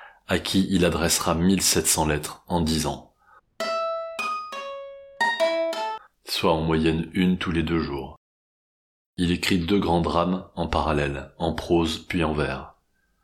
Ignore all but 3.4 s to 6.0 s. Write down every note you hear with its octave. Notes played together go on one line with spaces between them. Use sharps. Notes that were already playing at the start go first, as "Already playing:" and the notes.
E5
D#6
C#5
A#5
E4
A4